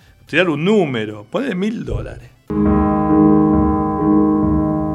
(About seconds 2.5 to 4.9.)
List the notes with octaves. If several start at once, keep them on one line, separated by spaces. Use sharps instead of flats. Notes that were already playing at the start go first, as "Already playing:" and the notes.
Already playing: D#2 D#3 G#3
D#2
D#3 G#3
D#2
D#3 G#3
D#2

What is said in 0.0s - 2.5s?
tirar un número, ponele mil dólares,